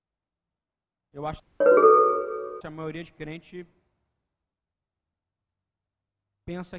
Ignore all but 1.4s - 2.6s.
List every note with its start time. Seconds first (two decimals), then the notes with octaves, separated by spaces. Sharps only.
1.60 C#5
1.66 B4
1.72 F#4
1.77 G#4
1.83 A4